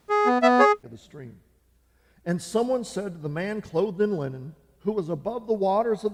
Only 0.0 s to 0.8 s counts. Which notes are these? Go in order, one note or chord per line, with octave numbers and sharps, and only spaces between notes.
G#4
B3
B3 E5
G#4 C#5